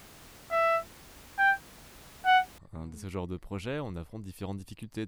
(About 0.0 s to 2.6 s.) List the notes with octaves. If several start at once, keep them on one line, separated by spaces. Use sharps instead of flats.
E5
G5
F#5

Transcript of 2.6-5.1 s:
hein, de ce genre de projet, on affronte différentes difficultés.